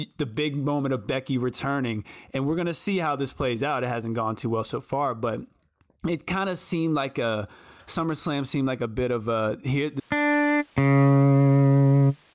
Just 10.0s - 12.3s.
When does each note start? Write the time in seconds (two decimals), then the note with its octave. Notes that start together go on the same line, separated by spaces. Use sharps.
10.12 D4
10.78 C#3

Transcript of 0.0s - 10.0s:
the big moment of becky returning and we're going to see how this plays out. It hasn't gone too well so far but it kind of seemed like a SummerSlam seemed like a bit of a here.